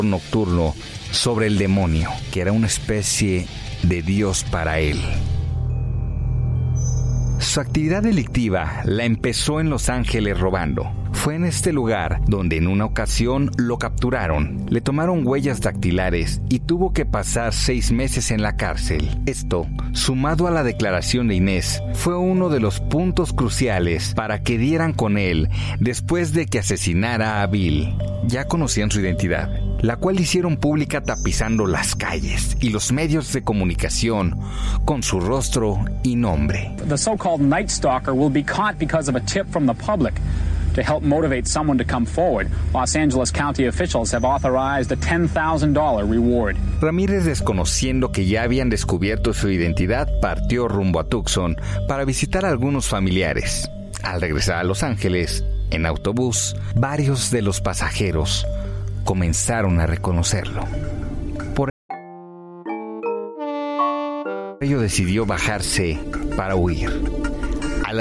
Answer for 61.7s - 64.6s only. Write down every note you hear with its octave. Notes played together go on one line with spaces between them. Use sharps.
F3 D#5 G5
A3 E4 D5 G#5
G#3 A#4 A#5
D4
F5 B5 C#6
G3 D#4 B4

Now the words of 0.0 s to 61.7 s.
nocturno sobre el demonio, que era una especie de Dios para él. Su actividad delictiva la empezó en Los Ángeles robando. Fue en este lugar donde en una ocasión lo capturaron, le tomaron huellas dactilares y tuvo que pasar seis meses en la cárcel. Esto, sumado a la declaración de Inés, fue uno de los puntos cruciales para que dieran con él después de que asesinara a Bill. Ya conocían su identidad, la cual hicieron pública tapizando las calles y los medios de comunicación con su rostro y nombre. The so-called Night Stalker will be caught because of a tip. To help motivate someone to come forward, Los Angeles County officials have authorized a $10,000 reward. Ramírez, desconociendo que ya habían descubierto su identidad, partió rumbo a Tucson para visitar a algunos familiares. Al regresar a Los Ángeles, en autobús, varios de los pasajeros comenzaron a reconocerlo. Por